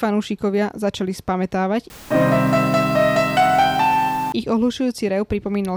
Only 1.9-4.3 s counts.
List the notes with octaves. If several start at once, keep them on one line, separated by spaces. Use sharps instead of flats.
C3 D#3 G3 C4 D#5
E5
E5
E5
D#5
E5
F#5
G5
A5